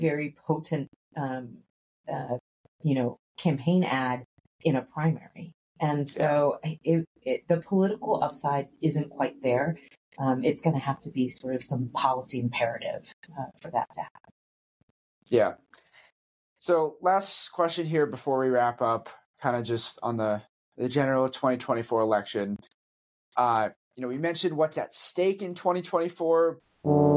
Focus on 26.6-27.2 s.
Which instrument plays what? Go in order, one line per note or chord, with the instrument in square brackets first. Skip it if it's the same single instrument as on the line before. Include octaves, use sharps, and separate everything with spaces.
[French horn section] F#2 D3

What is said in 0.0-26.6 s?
very potent, um, uh, you know, campaign ad in a primary. And so it, it, the political upside isn't quite there. Um, it's going to have to be sort of some policy imperative uh, for that to happen. Yeah. So, last question here before we wrap up, kind of just on the the general 2024 election. Uh, you know, we mentioned what's at stake in 2024,